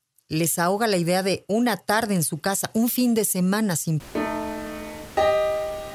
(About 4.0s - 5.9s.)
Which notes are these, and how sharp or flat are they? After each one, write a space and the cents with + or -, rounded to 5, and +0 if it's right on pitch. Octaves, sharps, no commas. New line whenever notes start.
A3 +0 D#4 -20
G4 +10 D#5 +0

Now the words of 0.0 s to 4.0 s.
les ahoga la idea de una tarde en su casa, un fin de semana sin